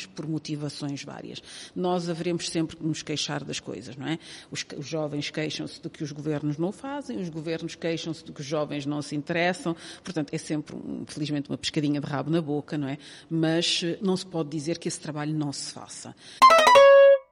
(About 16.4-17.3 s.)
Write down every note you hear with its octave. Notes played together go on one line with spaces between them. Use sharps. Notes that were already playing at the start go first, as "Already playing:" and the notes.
C6
E5
D#5
B5
C#5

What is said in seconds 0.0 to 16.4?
por motivações várias. Nós haveremos sempre que nos queixar das coisas, não é? Os, os jovens queixam-se de que os governos não fazem, os governos queixam-se de que os jovens não se interessam, portanto é sempre, infelizmente, uma pescadinha de rabo na boca, não é? Mas eh, não se pode dizer que esse trabalho não se faça.